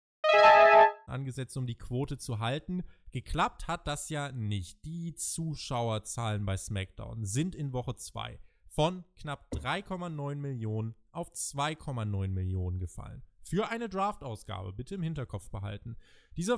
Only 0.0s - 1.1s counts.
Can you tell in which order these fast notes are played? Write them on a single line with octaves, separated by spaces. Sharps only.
D#5 E5 G#4 G#5 A5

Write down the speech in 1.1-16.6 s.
angesetzt, um die Quote zu halten. Geklappt hat das ja nicht. Die Zuschauerzahlen bei SmackDown sind in Woche 2 von knapp 3,9 Millionen auf 2,9 Millionen gefallen für eine Draft-Ausgabe. Bitte im Hinterkopf behalten. Dieser